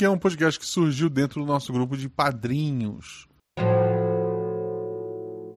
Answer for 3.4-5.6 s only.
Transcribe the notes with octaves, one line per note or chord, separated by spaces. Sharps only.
A2 F3 F#3